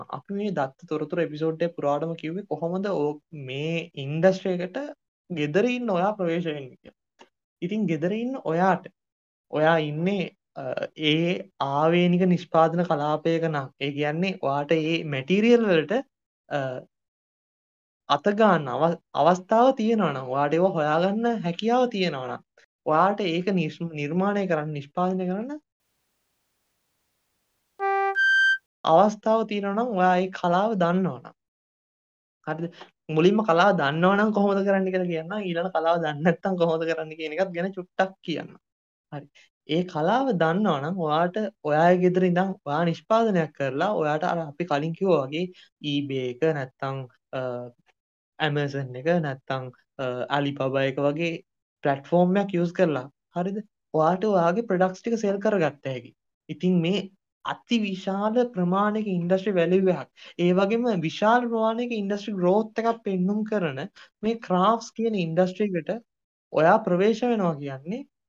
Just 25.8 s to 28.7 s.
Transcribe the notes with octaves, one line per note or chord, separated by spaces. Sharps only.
G4
G6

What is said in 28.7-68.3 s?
අවස්ථාව තියෙනවනම් ඔයා ඒ කලාව දන්නවනම් හරිද? මුලින්ම කලාව දන්නවනම් කොහොමද කරන්න කියලා කියන්න ඊළඟ කලාව දන්නේ නැත්නම් කොහොමද කරන්න කියන එකත් ගැන චුට්ටක් කියන්න හරි. ඒ කලාව දන්නවනම් ඔයාට ඔයාගේ ගෙදර ඉඳන් ඔයා නිෂ්පාදනයක් කරලා ඔයාට අර අපි කලින් කිව්වා වගේ eBay එක නැත්නම් Amazon එක නැත්නම් Alibaba එක වගේ ප්ලැට්ෆෝර්ම් එකක් යූස් කරලා හරිද ඔයාට ඔයාගේ ප්‍රඩක්ස් ටික සෙල් කරගත්ත හැකි. ඉතින් මේ අති විශාල ප්‍රමාණයක ඉන්ඩස්ට්‍රි වැලිවයක් ඒ වගේම විශාල ප්‍රමාණයක ඉන්ඩස්ට්‍රි ග්‍රෝත් එකක් පෙන්නුම් කරන මේ ක්‍රාෆ්ස් කියන ඉන්ඩස්ට්‍රීකට ඔයා ප්‍රවේශ වෙනවා කියන්නේ